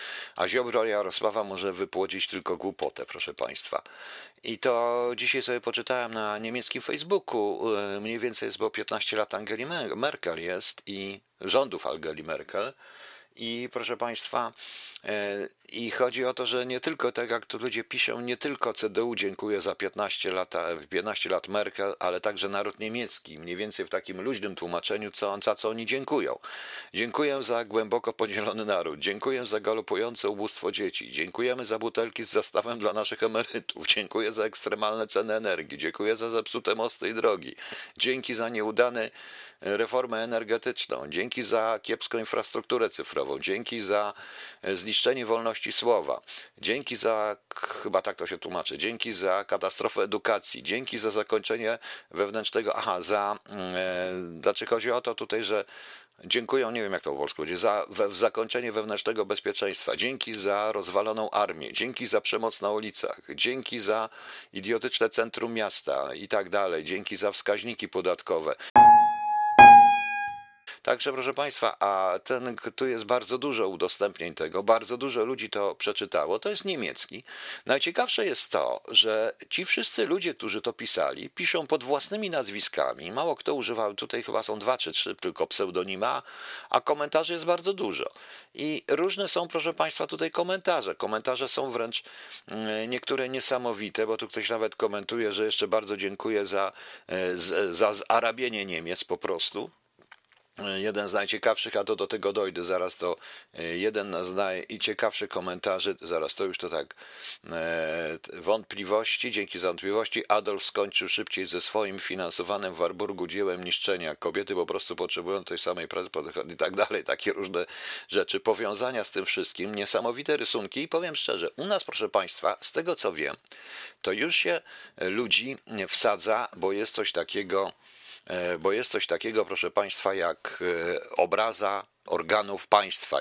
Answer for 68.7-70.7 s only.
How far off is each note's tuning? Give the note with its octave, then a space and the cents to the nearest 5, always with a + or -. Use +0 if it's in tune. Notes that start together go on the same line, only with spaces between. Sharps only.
G#5 +15
G#5 -35